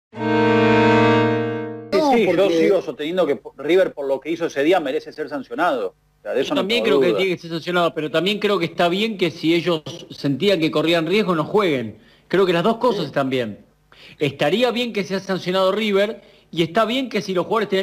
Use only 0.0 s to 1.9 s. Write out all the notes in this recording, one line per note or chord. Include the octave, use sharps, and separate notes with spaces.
A#2 A3 A#3 D#4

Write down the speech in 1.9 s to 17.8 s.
No, sí, yo porque- sigo sosteniendo que River por lo que hizo ese día merece ser sancionado. O sea, de eso Yo también creo que tiene que ser sancionado, pero también creo que está bien que si ellos sentían que corrían riesgo no jueguen. Creo que las dos cosas están bien. Estaría bien que sea sancionado River y está bien que si los jugadores tenían